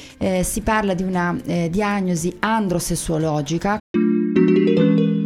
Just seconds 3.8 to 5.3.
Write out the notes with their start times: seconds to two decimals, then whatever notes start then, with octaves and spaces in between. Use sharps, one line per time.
3.94 F#3 A3 D4 F4
4.36 F3 G#3 B3 D4 F#4
4.48 F#4
4.56 G4
4.67 A#4
4.77 E3 G#3 C#4 B4
4.98 A#4